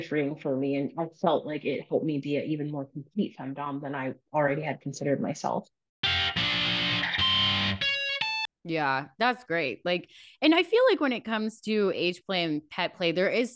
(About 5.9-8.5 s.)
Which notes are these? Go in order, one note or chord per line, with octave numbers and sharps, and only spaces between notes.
G4 F5
F3 D4
G2 C6
C#5
A5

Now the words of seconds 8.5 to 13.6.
Yeah, that's great. Like, and I feel like when it comes to age play and pet play, there is